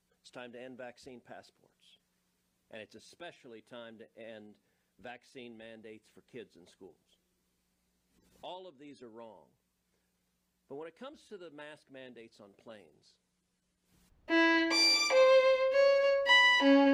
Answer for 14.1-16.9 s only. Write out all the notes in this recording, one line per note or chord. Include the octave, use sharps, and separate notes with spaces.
E4
D6
C5
C#5
B5
C#4